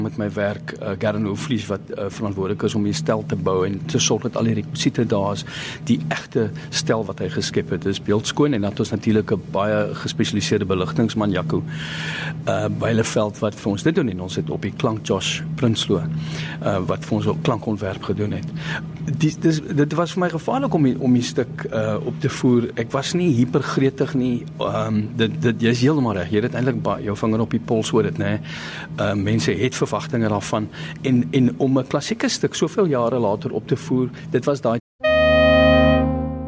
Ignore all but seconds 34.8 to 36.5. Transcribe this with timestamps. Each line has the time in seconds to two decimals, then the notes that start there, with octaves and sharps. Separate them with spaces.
35.04 D#2 C4 D#5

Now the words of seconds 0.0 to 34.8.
met my werk uh, Gern Hoeflies wat uh, verantwoordelik is om die stel te bou en te sorg dat al die rekwisiete daar is die egte stel wat hy geskep het is beeldskoon en dan het ons natuurlik 'n baie gespesialiseerde beligtingsman Jaco uh, by hulle veld wat vir ons dit doen en ons het op die klank Josh Prinsloo uh, wat vir ons ook klankontwerp gedoen het. Die dis dit was vir my gevaarlik om die, om die stuk uh, op te voer. Ek was nie hipergretig nie. Ehm um, dit dit jy's heeltemal reg. Jy het eintlik jou vinger op die pols hoor dit nê. Ehm uh, mense het verwagtinge daarvan en en om 'n klassieke stuk soveel jare later op te voer, dit was daai